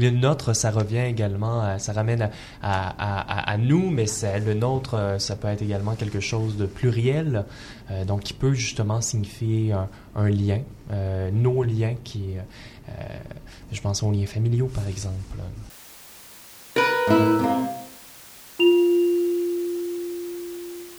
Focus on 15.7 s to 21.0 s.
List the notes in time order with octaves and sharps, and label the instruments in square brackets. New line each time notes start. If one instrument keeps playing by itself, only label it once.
[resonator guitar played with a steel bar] A#4 B4
[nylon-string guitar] A2 E4
C3 A#3
[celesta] F4 F7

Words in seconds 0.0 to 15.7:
Le nôtre, ça revient également, ça ramène à, à, nous, mais le nôtre, euh, ça peut être également quelque chose de pluriel, euh, donc qui peut justement signifier un, lien, euh, nos liens qui, je pense aux liens familiaux par exemple.